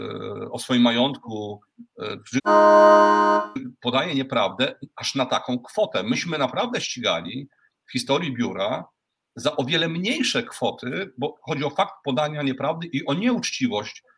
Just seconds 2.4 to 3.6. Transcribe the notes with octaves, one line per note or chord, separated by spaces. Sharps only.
G#3 D#4 F4 F#6